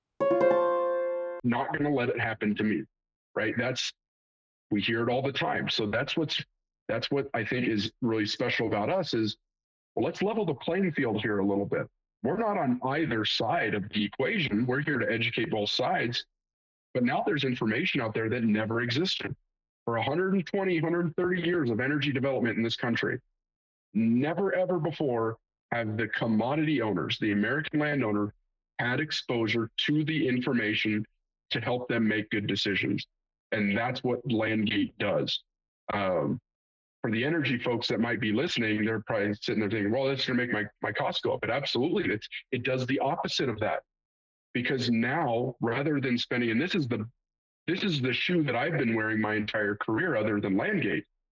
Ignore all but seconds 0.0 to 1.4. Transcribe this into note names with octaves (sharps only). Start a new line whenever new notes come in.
C#5
F4
C5
A5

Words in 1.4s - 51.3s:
Not going to let it happen to me. Right? That's we hear it all the time. So that's what's that's what I think is really special about us is well, let's level the playing field here a little bit. We're not on either side of the equation. We're here to educate both sides. But now there's information out there that never existed. For 120, 130 years of energy development in this country, never ever before have the commodity owners, the American landowner, had exposure to the information to help them make good decisions. And that's what Landgate does. Um, for the energy folks that might be listening, they're probably sitting there thinking, well, that's going to make my, my costs go up. But absolutely, it's, it does the opposite of that. Because now, rather than spending, and this is the this is the shoe that I've been wearing my entire career, other than Landgate.